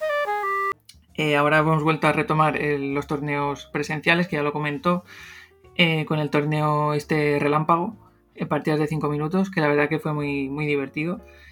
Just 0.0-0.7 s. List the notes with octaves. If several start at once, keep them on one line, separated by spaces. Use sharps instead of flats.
D#5
D5
G#4
G4